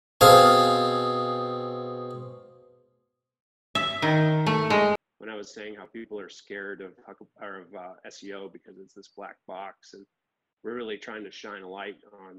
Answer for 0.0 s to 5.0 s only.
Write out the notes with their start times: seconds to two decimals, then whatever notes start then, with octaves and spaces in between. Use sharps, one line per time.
0.21 B2 C4 G#4 F5 G#5 A5
3.75 E5
4.02 D#3
4.46 A3
4.70 G#3